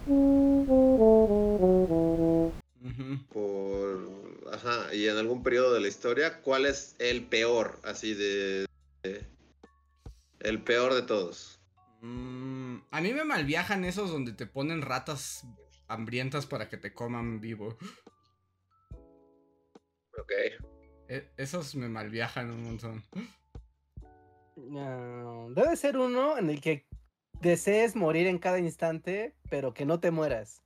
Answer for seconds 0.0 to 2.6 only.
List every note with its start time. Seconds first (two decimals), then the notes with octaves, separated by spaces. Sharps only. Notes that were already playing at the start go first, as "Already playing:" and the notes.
0.08 C#4
0.68 C4
0.97 A3
1.27 G#3
1.58 F#3
1.88 E3
2.17 E3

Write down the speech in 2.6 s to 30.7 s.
Por... Ajá, y en algún periodo de la historia, ¿cuál es el peor, así de... de- el peor de todos? Mm, a mí me malviajan esos donde te ponen ratas hambrientas para que te coman vivo. Ok. E- esos me malviajan un montón. No, debe ser uno en el que desees morir en cada instante, pero que no te mueras.